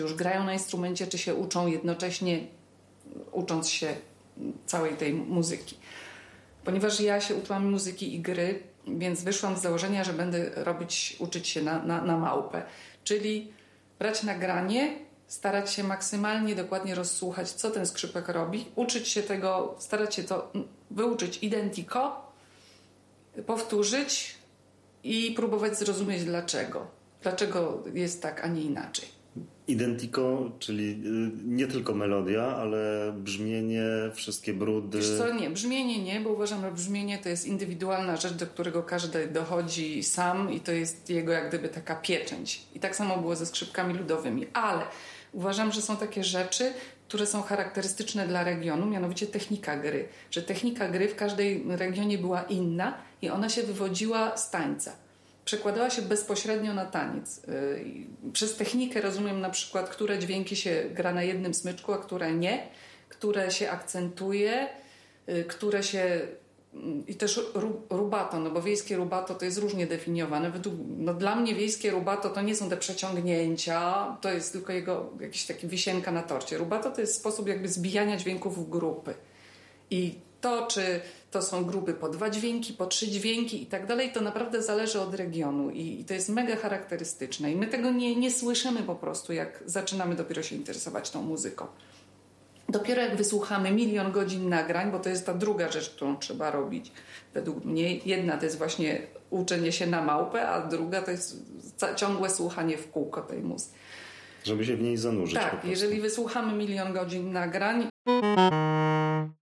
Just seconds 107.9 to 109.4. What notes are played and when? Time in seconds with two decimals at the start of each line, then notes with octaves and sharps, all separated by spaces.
108.07 B3
108.22 G#3
108.36 F#3
108.51 D#3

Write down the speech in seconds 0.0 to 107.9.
już grają na instrumencie, czy się uczą jednocześnie ucząc się całej tej muzyki. Ponieważ ja się uczyłam muzyki i gry, więc wyszłam z założenia, że będę robić, uczyć się na, na, na małpę. Czyli brać nagranie, starać się maksymalnie dokładnie rozsłuchać, co ten skrzypek robi, uczyć się tego, starać się to wyuczyć identico, powtórzyć i próbować zrozumieć dlaczego. Dlaczego jest tak, a nie inaczej. Identico, czyli y, nie tylko melodia, ale brzmienie, wszystkie brudy. Wiesz co, nie, brzmienie nie, bo uważam, że brzmienie to jest indywidualna rzecz, do którego każdy dochodzi sam i to jest jego jak gdyby taka pieczęć. I tak samo było ze skrzypkami ludowymi, ale uważam, że są takie rzeczy, które są charakterystyczne dla regionu, mianowicie technika gry. Że technika gry w każdej regionie była inna i ona się wywodziła z tańca przekładała się bezpośrednio na taniec. Y, przez technikę rozumiem na przykład, które dźwięki się gra na jednym smyczku, a które nie, które się akcentuje, y, które się mm, i też rubato, no bo wiejskie rubato to jest różnie definiowane. No dla mnie wiejskie rubato to nie są te przeciągnięcia, to jest tylko jego jakiś taki wisienka na torcie. Rubato to jest sposób jakby zbijania dźwięków w grupy. I to, czy to są grupy po dwa dźwięki, po trzy dźwięki i tak dalej, to naprawdę zależy od regionu i, i to jest mega charakterystyczne. I my tego nie, nie słyszymy po prostu, jak zaczynamy dopiero się interesować tą muzyką. Dopiero jak wysłuchamy milion godzin nagrań, bo to jest ta druga rzecz, którą trzeba robić, według mnie. Jedna to jest właśnie uczenie się na małpę, a druga to jest ciągłe słuchanie w kółko tej muzyki. Żeby się w niej zanurzyć. Tak, jeżeli wysłuchamy milion godzin nagrań